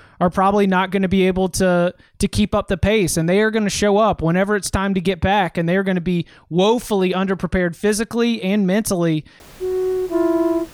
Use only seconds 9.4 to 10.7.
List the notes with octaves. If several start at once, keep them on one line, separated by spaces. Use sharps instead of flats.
F#4
E4 F4